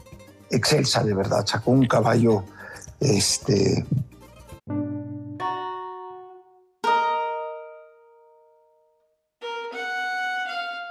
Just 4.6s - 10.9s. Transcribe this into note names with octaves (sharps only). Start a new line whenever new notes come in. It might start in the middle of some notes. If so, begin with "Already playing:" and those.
G#2 B2 D4
F#4 A#5 A6
A#4 D#5
A#4
F#5
F5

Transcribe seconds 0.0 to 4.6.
excelsa de verdad. Sacó un caballo, este,